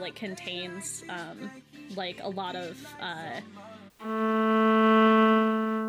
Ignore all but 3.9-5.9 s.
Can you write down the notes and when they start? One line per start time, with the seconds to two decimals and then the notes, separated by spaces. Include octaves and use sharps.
4.06 A3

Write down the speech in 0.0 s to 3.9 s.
like, contains, um, like, a lot of, uh,